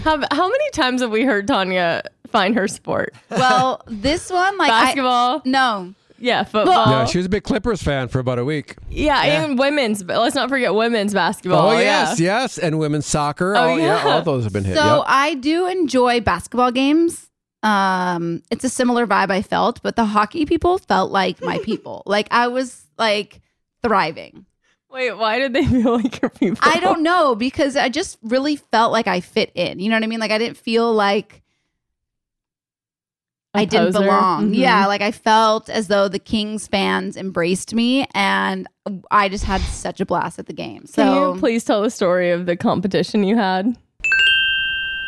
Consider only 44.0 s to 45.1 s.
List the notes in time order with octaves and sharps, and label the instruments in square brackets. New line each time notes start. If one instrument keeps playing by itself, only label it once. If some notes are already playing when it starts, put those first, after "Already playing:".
[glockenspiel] E7
G6
F7
G7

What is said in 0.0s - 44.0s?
How how many times have we heard Tanya find her sport? Well, this one, like, I- Basketball. no. yeah, football. Yeah, she was a big Clippers fan for about a week. yeah, and women's. But let's not forget women's basketball. Oh, yeah. yes, yes, and women's soccer. Oh, Oh, yeah. yeah. all those have been hit. So Yep. I do enjoy basketball games. Um, it's a similar vibe I felt, but the hockey people felt like my people. like I was like thriving. Wait, why did they feel like your people? I don't know because I just really felt like I fit in. You know what I mean? Like I didn't feel like A I didn't poser? belong. Mhm. Yeah, like I felt as though the Kings fans embraced me and I just had such a blast at the game. Can So you please tell the story of the competition you had?